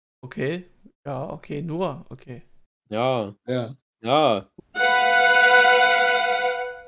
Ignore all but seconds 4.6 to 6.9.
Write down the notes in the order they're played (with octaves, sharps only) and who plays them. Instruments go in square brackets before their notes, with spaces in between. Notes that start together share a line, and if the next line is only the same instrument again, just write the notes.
[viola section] B4 F5 F#5